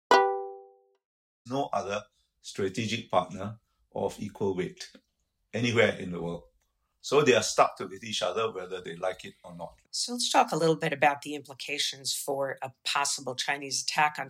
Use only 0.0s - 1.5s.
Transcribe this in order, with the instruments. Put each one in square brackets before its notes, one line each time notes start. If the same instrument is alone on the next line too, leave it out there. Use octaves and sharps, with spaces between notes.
[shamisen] G4 B4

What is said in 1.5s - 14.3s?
no other strategic partner of equal weight anywhere in the world. So they are stuck with each other whether they like it or not. So let's talk a little bit about the implications for a possible Chinese attack on